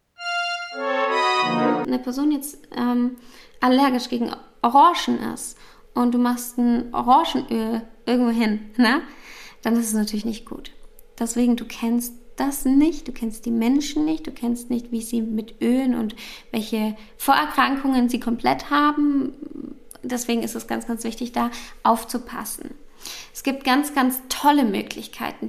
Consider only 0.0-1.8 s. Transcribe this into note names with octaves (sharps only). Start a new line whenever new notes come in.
F5 F6
C4 A4 C#5
F#4 D#5 B5 D#6
D3 F3 A#3 B3 D#4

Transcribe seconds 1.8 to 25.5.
eine Person jetzt ähm, allergisch gegen Orangen ist und du machst ein Orangenöl irgendwo hin, ne, dann ist es natürlich nicht gut. Deswegen, du kennst das nicht, du kennst die Menschen nicht, du kennst nicht, wie sie mit Ölen und welche Vorerkrankungen sie komplett haben. Deswegen ist es ganz, ganz wichtig, da aufzupassen. Es gibt ganz, ganz tolle Möglichkeiten,